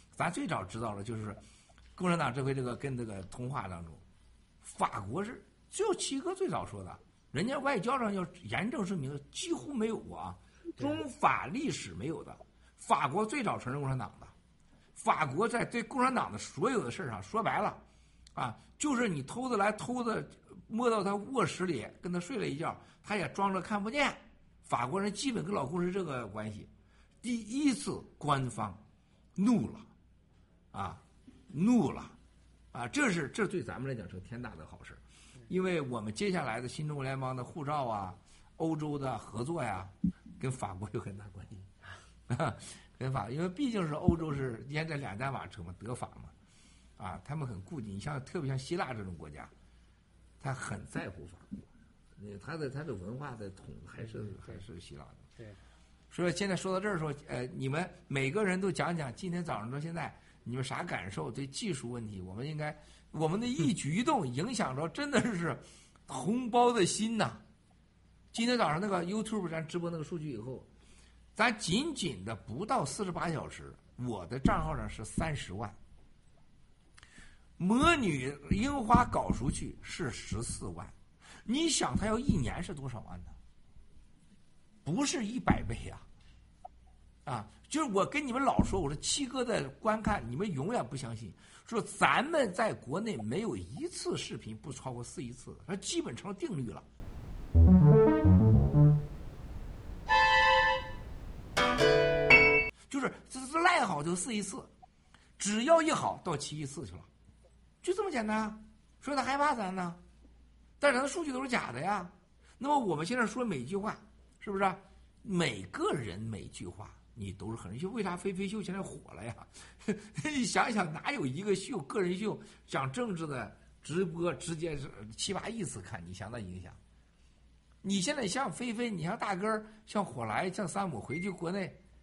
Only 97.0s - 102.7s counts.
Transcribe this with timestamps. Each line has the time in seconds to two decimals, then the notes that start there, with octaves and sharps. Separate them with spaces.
97.54 E2
97.67 F#3
97.81 D3
97.92 A3
98.07 D#4
98.24 F#2
98.40 A2
98.54 C#2
98.74 D3
100.08 C5 A5 B5
101.57 E3 G3 B3
101.78 D3 E4 B4
102.30 C#7 E7